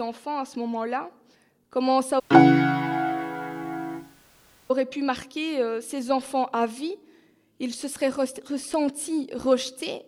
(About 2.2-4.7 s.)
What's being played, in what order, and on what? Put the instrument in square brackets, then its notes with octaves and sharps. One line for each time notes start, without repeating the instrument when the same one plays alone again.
[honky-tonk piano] C#3 E3 F#5